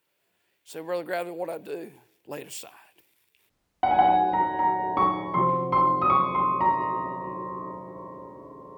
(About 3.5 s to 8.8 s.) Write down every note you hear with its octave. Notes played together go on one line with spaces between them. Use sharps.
F#5
G#5
F#5
G#5
A#5
A#5
C#6
C3 F3 C4 C6
C6
D#6
C#6
C6
A#5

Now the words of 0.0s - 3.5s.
Say, Brother Gravley, what I do? Lay it aside.